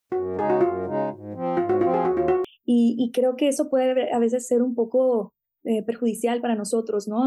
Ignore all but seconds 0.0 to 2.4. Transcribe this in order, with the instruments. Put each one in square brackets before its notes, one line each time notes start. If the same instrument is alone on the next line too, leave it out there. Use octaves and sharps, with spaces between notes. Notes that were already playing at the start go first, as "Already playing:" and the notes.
[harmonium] F#2 [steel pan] F#4
[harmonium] C#3 G#3 D#4 [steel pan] G#4
[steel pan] F#4
[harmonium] F#2 [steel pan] F4
[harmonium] C#3 G#3 D#4
G#2
F3 C4
[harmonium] G#2 [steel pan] F4
[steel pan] F#4
[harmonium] F3 C4 [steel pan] F4
[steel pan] G#4
[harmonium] D#2 [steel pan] F#4
[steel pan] F4
F#4